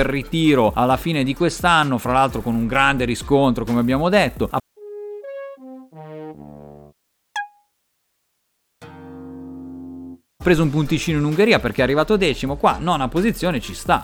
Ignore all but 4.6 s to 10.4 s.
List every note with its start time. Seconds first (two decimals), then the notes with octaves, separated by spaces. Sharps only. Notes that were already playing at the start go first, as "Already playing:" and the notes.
4.77 G#4
5.23 C#5
5.58 C4
5.93 D#3
6.33 D2
7.36 G#5
8.82 F2 D#3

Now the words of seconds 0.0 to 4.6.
ritiro alla fine di quest'anno, fra l'altro con un grande riscontro come abbiamo detto, ha